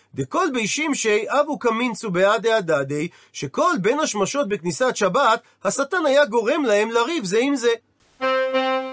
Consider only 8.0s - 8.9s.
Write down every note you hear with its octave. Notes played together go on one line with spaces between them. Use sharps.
C4
C4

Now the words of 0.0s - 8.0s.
דכל בי שמשי אבו קמינצו בעדי הדדי, שכל בין השמשות בכניסת שבת, השטן היה גורם להם לריב זה עם זה.